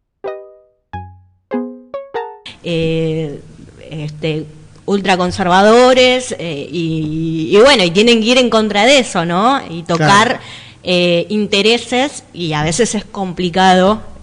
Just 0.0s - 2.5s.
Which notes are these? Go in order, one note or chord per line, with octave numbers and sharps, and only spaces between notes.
G4 B4 D#5
F#2 G#5
B3 G#4 C5
C#5
G#4 A#4 F#5 A5 A#5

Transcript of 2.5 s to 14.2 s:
eh, este, ultraconservadores, eh, y, y bueno, y tienen que ir en contra de eso, ¿no? Y tocar Claro. eh, intereses, y a veces es complicado.